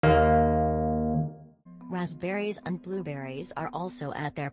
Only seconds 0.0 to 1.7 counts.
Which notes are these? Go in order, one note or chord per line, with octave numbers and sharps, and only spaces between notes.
D#2 A#3